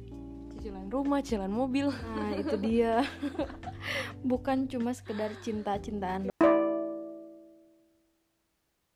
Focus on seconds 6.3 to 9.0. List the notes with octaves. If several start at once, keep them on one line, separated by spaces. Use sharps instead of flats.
E4 D5